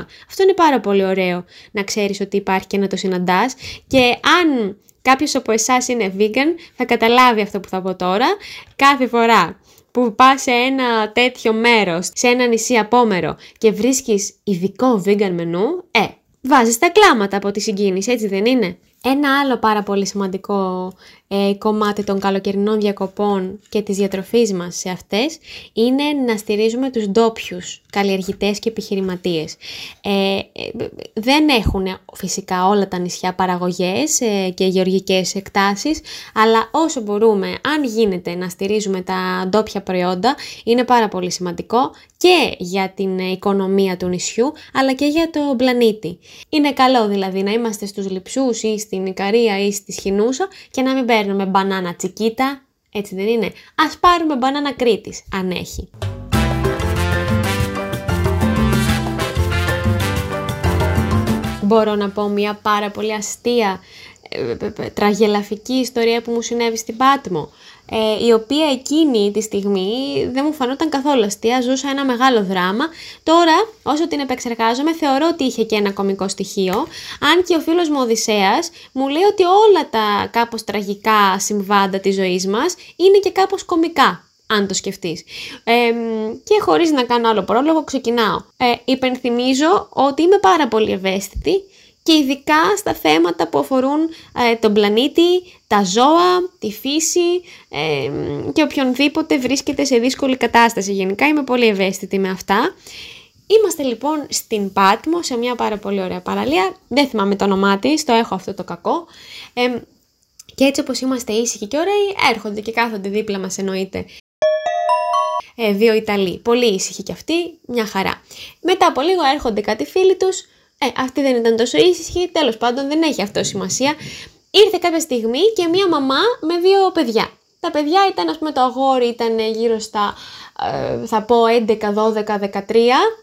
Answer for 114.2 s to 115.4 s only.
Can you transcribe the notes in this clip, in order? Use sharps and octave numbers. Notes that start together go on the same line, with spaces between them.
D#5
F5
B5
C#6